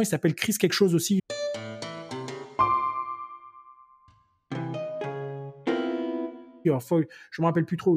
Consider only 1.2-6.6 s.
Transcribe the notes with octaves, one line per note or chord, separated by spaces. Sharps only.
D5
A2
E3
C3
C#3
C6 D6
C3 E3
D#5
C#3 G#4
B3 C4 E4 F4 A#4